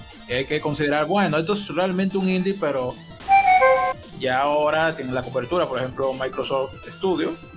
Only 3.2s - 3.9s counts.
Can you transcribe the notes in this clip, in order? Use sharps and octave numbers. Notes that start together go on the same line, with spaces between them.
G5
F#5
C5